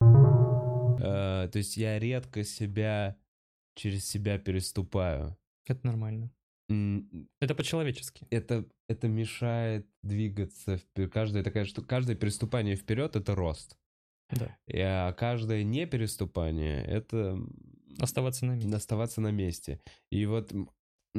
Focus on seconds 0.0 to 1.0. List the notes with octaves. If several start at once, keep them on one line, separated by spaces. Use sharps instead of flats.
A#2
C#3
B2